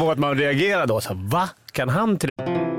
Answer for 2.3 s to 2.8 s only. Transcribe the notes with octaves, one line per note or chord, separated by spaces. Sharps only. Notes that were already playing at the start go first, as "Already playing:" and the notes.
C3
F3
E3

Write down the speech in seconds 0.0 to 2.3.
ihåg att man reagerade då. Så här, Va? Kan han till